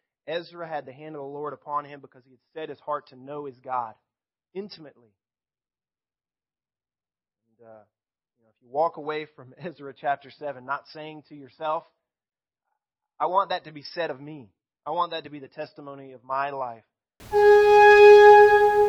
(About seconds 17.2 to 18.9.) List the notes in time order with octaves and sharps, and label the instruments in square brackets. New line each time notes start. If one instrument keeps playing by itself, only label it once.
[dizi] G#4 [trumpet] G#5